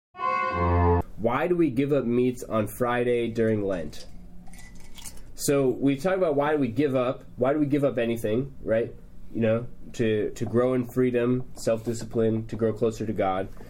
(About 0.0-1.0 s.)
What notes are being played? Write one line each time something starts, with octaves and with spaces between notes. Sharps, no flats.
F#4 C5
F2